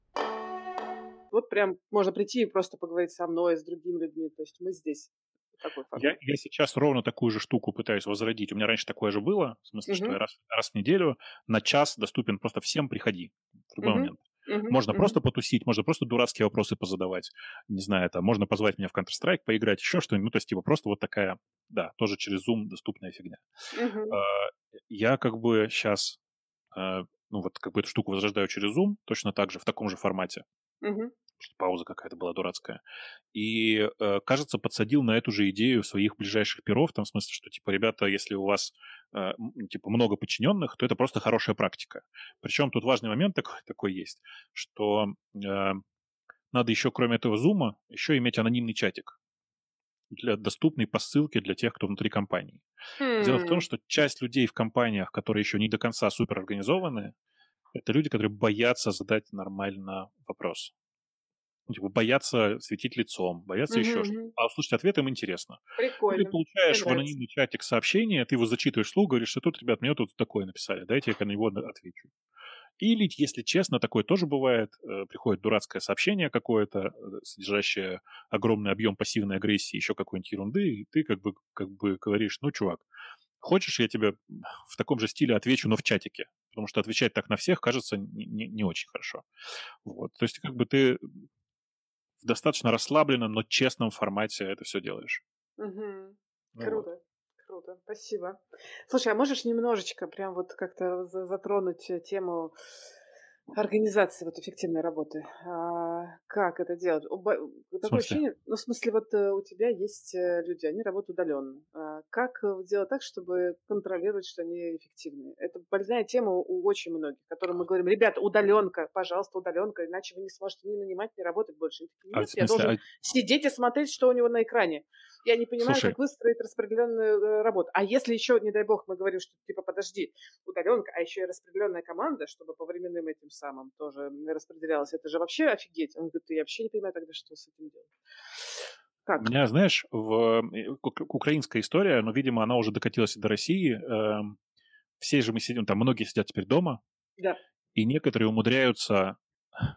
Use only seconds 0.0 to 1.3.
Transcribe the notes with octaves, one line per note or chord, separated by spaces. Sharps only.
A3 F#4 A4 D5
A3